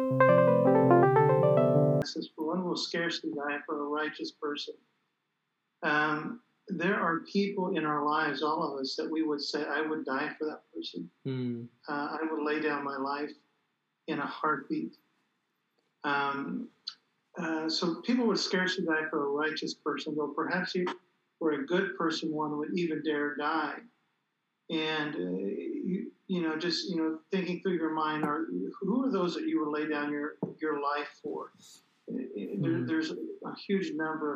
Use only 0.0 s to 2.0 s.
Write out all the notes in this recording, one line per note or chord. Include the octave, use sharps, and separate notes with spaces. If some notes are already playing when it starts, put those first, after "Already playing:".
Already playing: C4 C5
C3
C5
F3 D5
C5
A3 B4
C4 G4
A4
C3
F4
D3 G4
D3 A4
C5
F3
D5
B3 E5
D3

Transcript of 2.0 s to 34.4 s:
It says, "For one will scarcely die for a righteous person." Um, there are people in our lives, all of us, that we would say, "I would die for that person. Mm. Uh, I would lay down my life in a heartbeat." Um, uh, so people would scarcely die for a righteous person, though perhaps for a good person, one would even dare die and uh, you, you know just you know thinking through your mind are who are those that you would lay down your your life for mm-hmm. there, there's a huge number